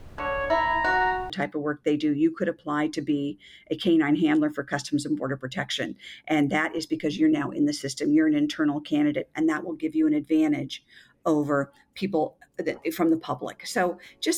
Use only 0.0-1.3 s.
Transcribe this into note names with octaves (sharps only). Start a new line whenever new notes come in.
D3 C#5
E4 A#5
F#4